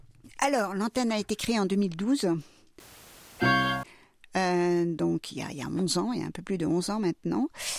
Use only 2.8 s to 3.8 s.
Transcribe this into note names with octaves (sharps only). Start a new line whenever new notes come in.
C2 C#5 F5 G6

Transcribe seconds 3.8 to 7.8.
Euh, donc il y, a, il y a 11 ans, il y a un peu plus de 11 ans maintenant.